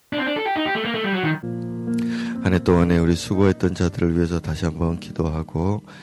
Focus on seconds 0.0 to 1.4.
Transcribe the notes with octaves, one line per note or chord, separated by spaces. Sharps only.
D4
C4
D4
A4
G4
D#4
G4
A3
A#3
A3
G3
F#3
D#3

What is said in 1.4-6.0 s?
한 해 동안에 우리 수고했던 자들을 위해서 다시 한번 기도하고